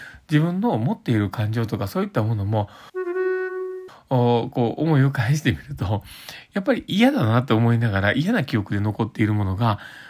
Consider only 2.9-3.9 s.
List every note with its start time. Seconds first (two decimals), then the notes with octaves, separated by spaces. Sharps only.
2.95 F#4
3.05 F4
3.14 F#4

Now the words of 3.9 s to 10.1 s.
こう思いを返してみると、やっぱり嫌だなって思いながら嫌な記憶で残っているものが